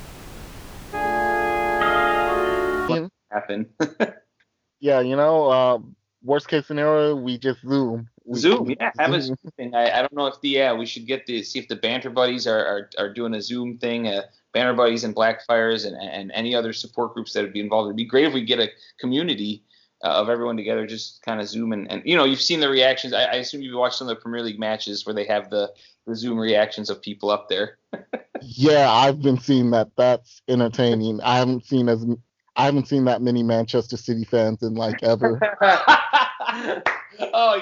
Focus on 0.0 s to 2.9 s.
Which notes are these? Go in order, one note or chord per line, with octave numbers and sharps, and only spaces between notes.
A3 D4 F4 G#4
D#5 F5
F#4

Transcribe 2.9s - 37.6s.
what'll happen? yeah, you know, uh, worst case scenario, we just zoom. we- Zoom, yeah, have a Zoom thing. I, I don't know if the yeah we should get the see if the Banter Buddies are, are, are doing a Zoom thing. Uh, Banter Buddies and Blackfires and, and any other support groups that would be involved. It'd be great if we get a community uh, of everyone together, just kind of Zoom and, and you know you've seen the reactions. I, I assume you've watched some of the Premier League matches where they have the, the Zoom reactions of people up there. Yeah, I've been seeing that. That's entertaining. I haven't seen as I haven't seen that many Manchester City fans in like ever. oh